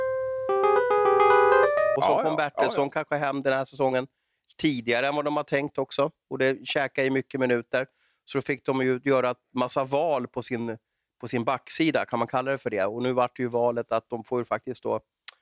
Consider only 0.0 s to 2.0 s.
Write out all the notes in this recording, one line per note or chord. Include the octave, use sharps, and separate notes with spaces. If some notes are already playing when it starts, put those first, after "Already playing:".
Already playing: C5
G4
G#4
B4
G#4
G4
G#4
B4
C5
D5
D#5